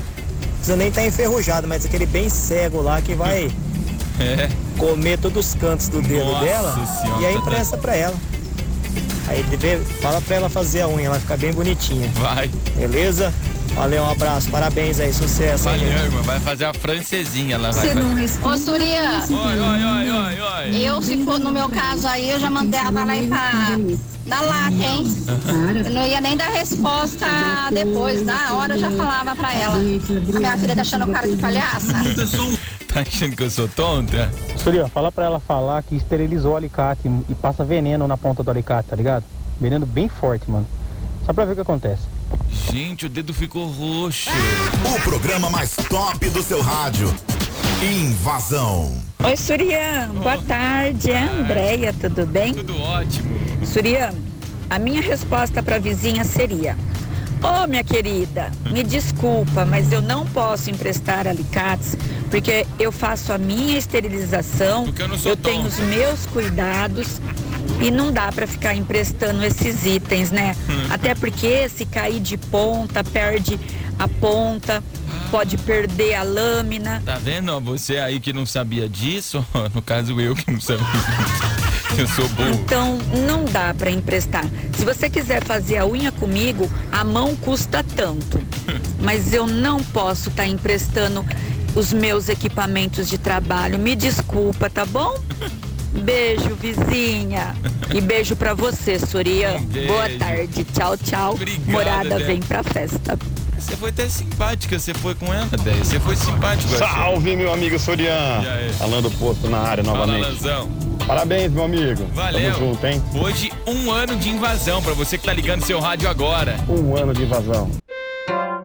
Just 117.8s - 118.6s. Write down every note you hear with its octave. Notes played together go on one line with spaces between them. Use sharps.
C5
F#3 G3 F4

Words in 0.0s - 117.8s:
Não precisa nem estar tá enferrujado, mas aquele bem cego lá que vai É. comer todos os cantos do dedo Nossa dela Senhora. e aí empresta pra ela. Aí fala pra ela fazer a unha, ela fica bem bonitinha. Vai. Beleza? Valeu, um abraço, parabéns aí, sucesso. Valeu, gente? irmão. Vai fazer a francesinha lá. Vai, Você vai. não Ô, Surya, Oi, oi, oi, oi, oi. eu, se for no meu caso aí, eu já mandei ela pra lá e pra dar lata, hein? Eu não ia nem dar resposta depois, na hora eu já falava pra ela. A minha filha tá achando cara de palhaça. Tá achando que eu sou tonta? Surya, fala pra ela falar que esterilizou o alicate e passa veneno na ponta do alicate, tá ligado? Veneno bem forte, mano. Só pra ver o que acontece. Gente, o dedo ficou roxo. O programa mais top do seu rádio. Invasão. Oi, Surian. Boa tarde. É a Andréia, tudo bem? Tudo ótimo. Surian, a minha resposta para a vizinha seria: Ô, minha querida, me desculpa, mas eu não posso emprestar alicates porque eu faço a minha esterilização, Porque eu não sou tenho os meus cuidados e não dá para ficar emprestando esses itens, né? Hum. Até porque se cair de ponta, perde a ponta. pode perder a lâmina. Tá vendo? Você aí que não sabia disso, no caso eu que não sabia. Eu sou burro. Então não dá pra emprestar. Se você quiser fazer a unha comigo, a mão custa tanto. Mas eu não posso estar emprestando os meus equipamentos de trabalho. Me desculpa, tá bom? Beijo, vizinha. E beijo pra você, Surya. Boa tarde. Tchau, tchau. Obrigado, Morada Débora. vem pra festa. Você foi até simpática, você foi com ela, Dé. Você foi simpático. achei. Salve, meu amigo Sorian. Falando posto na área Fala, novamente. Lanzão. Parabéns, meu amigo. Valeu. Tamo junto, hein? Hoje, um ano de invasão pra você que tá ligando seu rádio agora. Um ano de invasão.